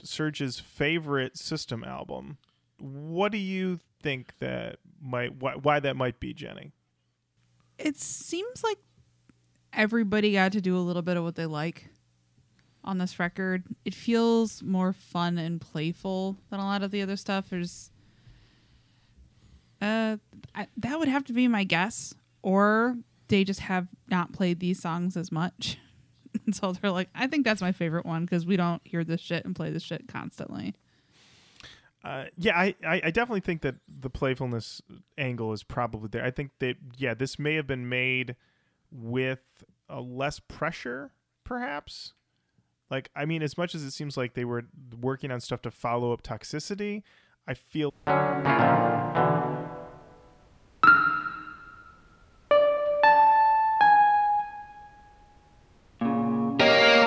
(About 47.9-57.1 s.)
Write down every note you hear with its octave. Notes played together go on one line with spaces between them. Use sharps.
D3 F#3 C#4
C#3 A#3 C#4 E4 F4
A#2 D3 D#3 F3
B2 D3 E3
E6 F6
D5
A5
G#5
A#2 C#3
A#3 G4 A#4 C#5 D#5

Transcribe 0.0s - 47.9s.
Serj's favorite System album. What do you think that might why, why that might be, Jenny? it seems like everybody got to do a little bit of what they like on this record. It feels more fun and playful than a lot of the other stuff. There's uh I, that would have to be my guess or they just have not played these songs as much. And so they're like, I think that's my favorite one because we don't hear this shit and play this shit constantly. Uh, yeah, I, I definitely think that the playfulness angle is probably there. I think that yeah, this may have been made with a less pressure, perhaps. Like, I mean, as much as it seems like they were working on stuff to follow up toxicity, I feel